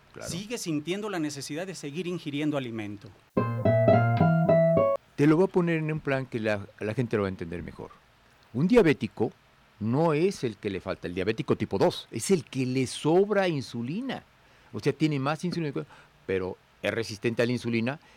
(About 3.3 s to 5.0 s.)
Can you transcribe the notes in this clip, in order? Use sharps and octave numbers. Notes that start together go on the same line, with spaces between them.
A#2 C5
A#2 E5
E5
A#2 F5
E3 F5
E3 E5
C#5